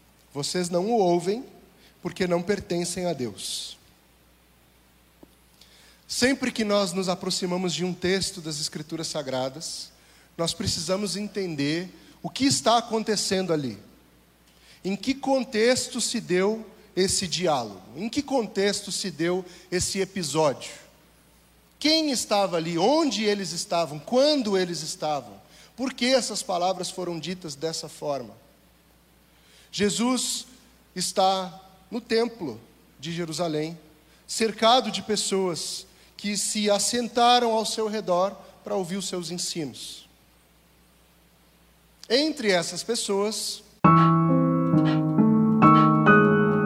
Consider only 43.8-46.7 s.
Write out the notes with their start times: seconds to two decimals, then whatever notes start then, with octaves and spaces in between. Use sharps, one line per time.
43.84 E3 C#6 E6
44.29 C4
44.73 D#3
45.18 A3
45.62 D#3 C#6 E6
46.06 G#3 D#6 F#6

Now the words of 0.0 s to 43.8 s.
Vocês não o ouvem porque não pertencem a Deus. Sempre que nós nos aproximamos de um texto das Escrituras Sagradas, nós precisamos entender o que está acontecendo ali. Em que contexto se deu esse diálogo? Em que contexto se deu esse episódio? Quem estava ali? Onde eles estavam? Quando eles estavam? Por que essas palavras foram ditas dessa forma? Jesus está no templo de Jerusalém, cercado de pessoas que se assentaram ao seu redor para ouvir os seus ensinos. Entre essas pessoas,